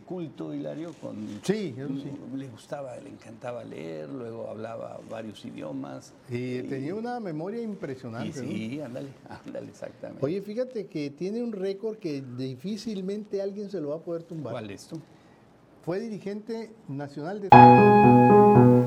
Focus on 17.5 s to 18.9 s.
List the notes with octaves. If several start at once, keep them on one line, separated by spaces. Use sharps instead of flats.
B2 G#5
G#3
B2
G#3
B2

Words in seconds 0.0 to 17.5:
culto, Hilario, con, Sí, le gustaba, le encantaba leer, luego hablaba varios idiomas. Y tenía una memoria y impresionante. ¿no? sí, ándale, ándale, exactamente. Oye, fíjate que tiene un récord que difícilmente alguien se lo va a poder tumbar. ¿Cuál es tú? Fue dirigente nacional de